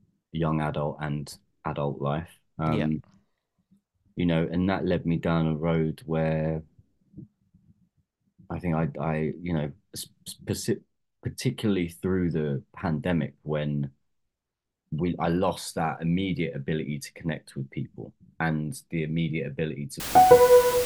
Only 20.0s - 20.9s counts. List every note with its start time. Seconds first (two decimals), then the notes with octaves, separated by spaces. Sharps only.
20.15 F#5
20.31 B4